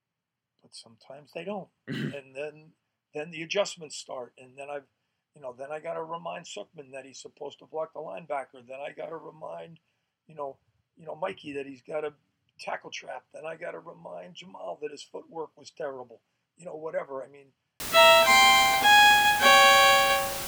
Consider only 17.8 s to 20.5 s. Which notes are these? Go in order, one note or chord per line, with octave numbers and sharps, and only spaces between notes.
E5 A#5
G5 C6
G#5
C#5 G5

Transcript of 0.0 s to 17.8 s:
but sometimes they don't and then then the adjustments start and then i've you know then i got to remind Suckman that he's supposed to block the linebacker then i got to remind you know you know mikey that he's got to tackle trap then i got to remind jamal that his footwork was terrible you know whatever i mean